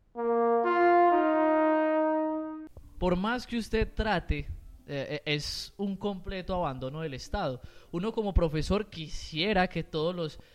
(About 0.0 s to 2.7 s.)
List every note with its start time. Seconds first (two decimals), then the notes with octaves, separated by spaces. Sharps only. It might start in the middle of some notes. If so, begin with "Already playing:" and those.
0.16 A#3
0.64 F4
1.11 D#4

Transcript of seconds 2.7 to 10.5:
por más que usted trate, eh, es un completo abandono del Estado. Uno como profesor quisiera que todos los